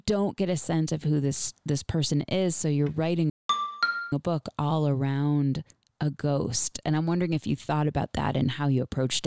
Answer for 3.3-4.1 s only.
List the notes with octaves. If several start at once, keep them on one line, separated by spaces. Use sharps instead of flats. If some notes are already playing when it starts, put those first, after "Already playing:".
D6
F6